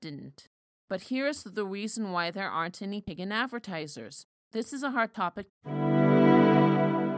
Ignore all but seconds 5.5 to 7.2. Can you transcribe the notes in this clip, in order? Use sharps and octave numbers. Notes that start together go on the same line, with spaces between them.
D3 G3 B3 E4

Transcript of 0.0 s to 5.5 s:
didn't. But here's the reason why there aren't any pagan advertisers. This is a hard topic